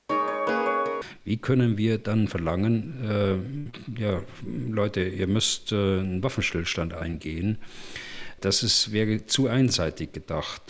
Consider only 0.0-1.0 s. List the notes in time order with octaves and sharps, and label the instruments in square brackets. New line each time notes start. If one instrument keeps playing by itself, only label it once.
[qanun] G#3 D#4 A#4 [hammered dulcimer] C#5
[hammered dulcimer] C#5
[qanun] A#3 C#4 G#4 [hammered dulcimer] B4
[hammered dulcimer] C#5
[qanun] A#4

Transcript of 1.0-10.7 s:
wie können wir dann verlangen, ja, Leute, ihr müsst einen Waffenstillstand eingehen? Das ist, wäre zu einseitig gedacht.